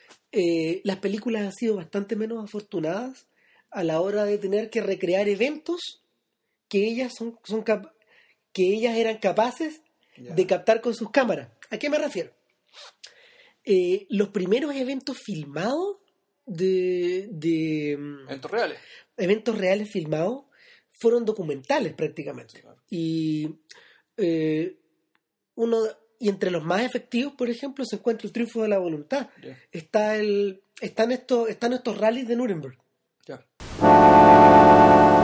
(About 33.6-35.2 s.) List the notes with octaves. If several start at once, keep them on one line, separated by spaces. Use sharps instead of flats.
G#2 F3 A3 D4 F#4